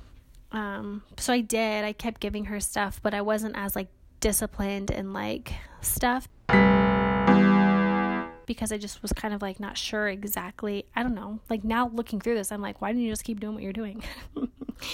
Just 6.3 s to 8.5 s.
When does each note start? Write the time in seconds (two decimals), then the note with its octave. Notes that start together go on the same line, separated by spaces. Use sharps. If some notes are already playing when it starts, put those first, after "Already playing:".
6.49 F1 A#1 G3 B6
7.27 E2 G3